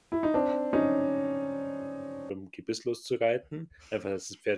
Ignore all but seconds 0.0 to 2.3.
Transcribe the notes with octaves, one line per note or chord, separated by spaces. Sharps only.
E4
D#4
C4 D4
C#4 D#4